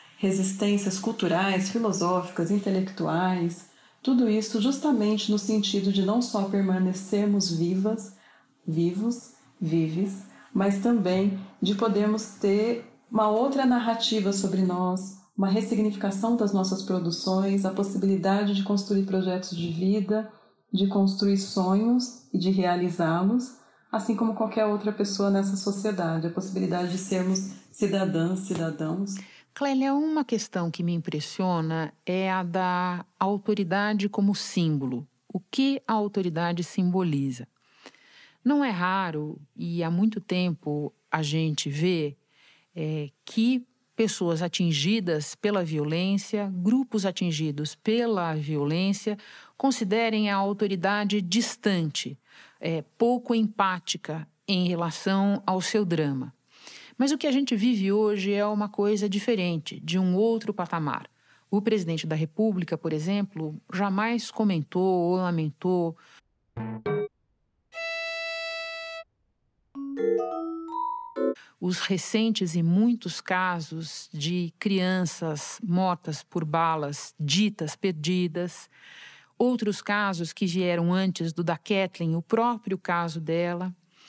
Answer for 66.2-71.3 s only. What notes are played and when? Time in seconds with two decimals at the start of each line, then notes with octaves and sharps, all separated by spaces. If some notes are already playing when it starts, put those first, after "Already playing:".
66.57 A#2 A3
66.86 D3 D#3 G3 G#4
67.75 E5
69.75 C#4
69.97 G3 F4 A4 A#4
70.18 E5 F#5 D#6
70.31 E4
70.68 A#5 B5
71.16 C4 E4 F#4 A4 C5 C#5